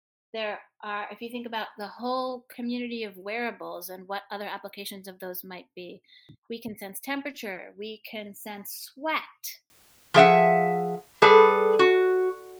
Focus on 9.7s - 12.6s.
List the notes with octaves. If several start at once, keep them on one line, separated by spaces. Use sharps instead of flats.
F3 G#4 E5 F#5
G3 G#4 A4 B4
F#4